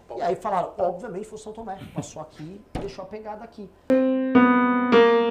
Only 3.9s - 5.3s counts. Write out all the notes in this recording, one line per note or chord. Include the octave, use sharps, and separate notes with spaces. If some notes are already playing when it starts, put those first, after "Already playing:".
Already playing: C4
B3
A#3